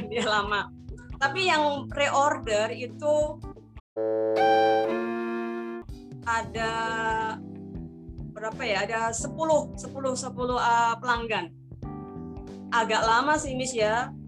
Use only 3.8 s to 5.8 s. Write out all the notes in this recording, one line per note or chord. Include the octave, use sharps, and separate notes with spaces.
A2
G5
A#3 F4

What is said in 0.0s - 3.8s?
dia lama tapi yang pre-order itu